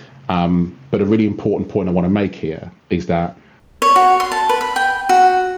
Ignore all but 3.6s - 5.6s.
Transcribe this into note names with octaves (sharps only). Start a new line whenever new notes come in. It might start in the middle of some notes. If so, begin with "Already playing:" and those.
C#5
F#4
C6
A5
B4
B5
G5
F#4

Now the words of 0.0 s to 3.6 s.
Um, but a really important point I want to make here is that